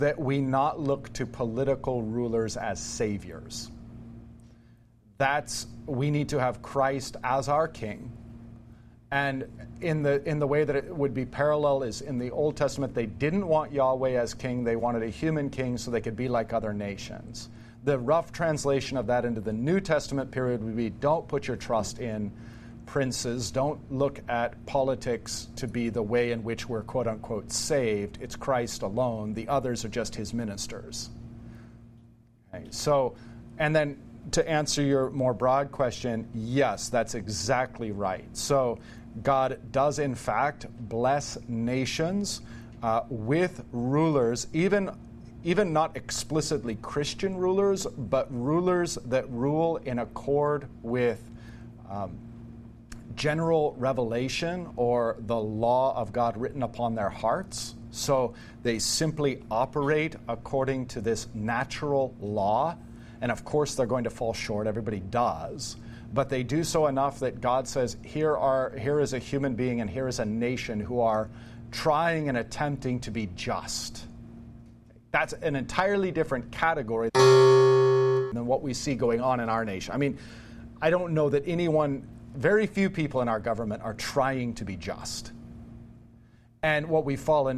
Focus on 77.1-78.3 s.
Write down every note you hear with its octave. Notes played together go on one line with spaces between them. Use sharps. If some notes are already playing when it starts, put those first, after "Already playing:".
C3 C#4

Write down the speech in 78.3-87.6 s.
than what we see going on in our nation. I mean, I don't know that anyone very few people in our government are trying to be just. And what we've fallen